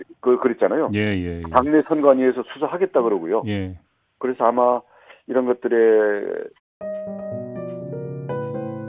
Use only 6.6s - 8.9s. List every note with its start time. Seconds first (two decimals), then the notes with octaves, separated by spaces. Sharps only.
6.81 G3 D#5
7.07 G3
7.19 D#5
7.31 B2
7.56 F3 D5
7.81 C#3
7.92 A#4
8.05 C#3
8.29 A2 B4
8.54 A2 C5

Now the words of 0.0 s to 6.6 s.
그 그랬잖아요. 예, 예, 예. 당내 선관위에서 수사하겠다 그러고요. 예. 그래서 아마 이런 것들에